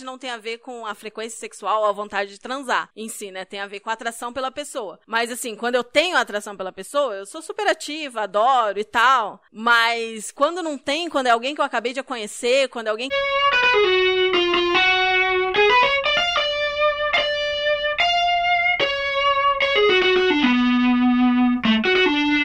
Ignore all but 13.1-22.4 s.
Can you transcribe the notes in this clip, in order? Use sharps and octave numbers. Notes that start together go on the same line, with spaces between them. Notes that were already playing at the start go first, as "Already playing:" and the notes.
Already playing: C#5
B4
B4
G#4
F#4
F4
F4
F#4
G#4
B4
C#5
D5
F5
D5
F5
D5
F5
C#5
C#5
G#4
F#4
F#4
F#4
D4
B3
A3
F#4
F#4
D4